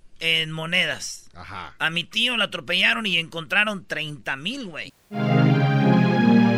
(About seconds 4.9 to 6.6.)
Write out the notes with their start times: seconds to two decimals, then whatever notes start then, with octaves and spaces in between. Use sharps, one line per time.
5.10 C3 D#3 G#3 F5
5.44 C#3 G#3 G5
5.77 C3 F3 G#3 G#5
6.12 A#2 G3 A#3